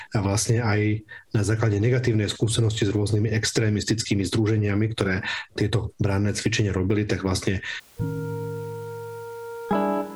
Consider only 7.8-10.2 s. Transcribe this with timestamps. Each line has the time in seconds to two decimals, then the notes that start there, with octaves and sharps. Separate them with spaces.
7.99 A2 D#3 C#4 A#4
9.71 G3 D4 E4 G#4